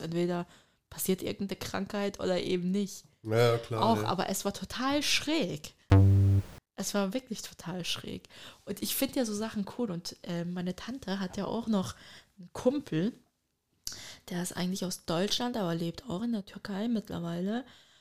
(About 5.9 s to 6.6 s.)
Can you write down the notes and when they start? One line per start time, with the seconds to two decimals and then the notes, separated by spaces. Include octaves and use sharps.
5.92 G2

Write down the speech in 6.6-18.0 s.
Es war wirklich total schräg. Und ich finde ja so Sachen cool. Und äh, meine Tante hat ja auch noch einen Kumpel, der ist eigentlich aus Deutschland, aber lebt auch in der Türkei mittlerweile.